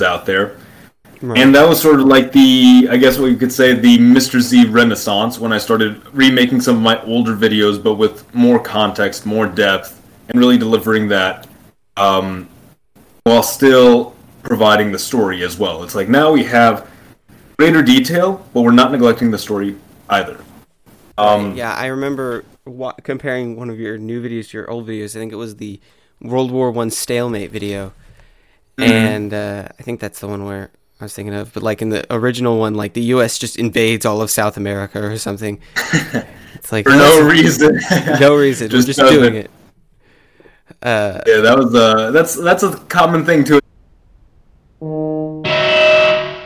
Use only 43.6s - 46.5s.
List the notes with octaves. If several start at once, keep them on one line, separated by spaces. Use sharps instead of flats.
D#3
F#3 E4 D#5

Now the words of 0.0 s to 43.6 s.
out there. Right. And that was sort of like the, I guess what you could say, the Mr. Z renaissance when I started remaking some of my older videos, but with more context, more depth, and really delivering that um, while still providing the story as well. It's like now we have greater detail, but we're not neglecting the story either. Um, yeah, I remember wa- comparing one of your new videos to your old videos. I think it was the World War One stalemate video, mm-hmm. and uh, I think that's the one where I was thinking of, but like in the original one, like the U.S. just invades all of South America or something. It's like for no reason. no reason. just We're just doing it. Uh, yeah, that was uh, that's that's a common thing too.